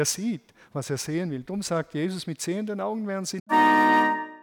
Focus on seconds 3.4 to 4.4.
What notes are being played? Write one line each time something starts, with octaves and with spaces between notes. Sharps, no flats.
D2 G#3 B3 D#4 D5 A#5